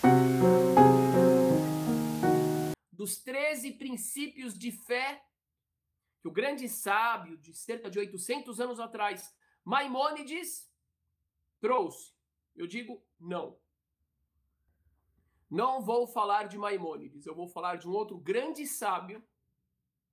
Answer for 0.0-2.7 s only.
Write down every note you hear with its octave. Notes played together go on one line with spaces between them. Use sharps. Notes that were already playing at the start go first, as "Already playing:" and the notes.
C3 F#4 F#5
F#3 C4
C3 G#4 G#5
F#3 C4
D#3
A#3
D#3 F#4 F#5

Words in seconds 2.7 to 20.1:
dos 13 princípios de fé que o grande sábio de cerca de 800 anos atrás, Maimônides, trouxe. Eu digo não. Não vou falar de Maimônides, eu vou falar de um outro grande sábio